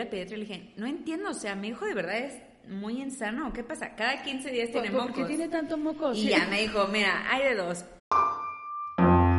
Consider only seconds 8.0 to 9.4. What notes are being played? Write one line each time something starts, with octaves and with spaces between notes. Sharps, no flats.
D6
F2